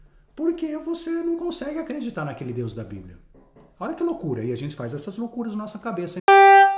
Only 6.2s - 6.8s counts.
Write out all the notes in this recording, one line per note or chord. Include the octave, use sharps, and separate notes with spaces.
G4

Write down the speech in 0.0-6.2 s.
porque você não consegue acreditar naquele Deus da Bíblia. Olha que loucura. E a gente faz essas loucuras na nossa cabeça.